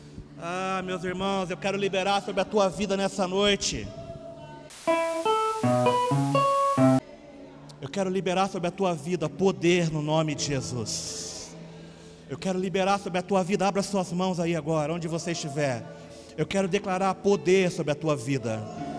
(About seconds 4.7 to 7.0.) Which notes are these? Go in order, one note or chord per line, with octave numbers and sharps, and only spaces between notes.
E4
A4
B2
B4
C#3
C#5
C3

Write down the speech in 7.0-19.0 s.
Eu quero liberar sobre a tua vida poder no nome de Jesus. Eu quero liberar sobre a tua vida. Abra suas mãos aí agora, onde você estiver. Eu quero declarar poder sobre a tua vida.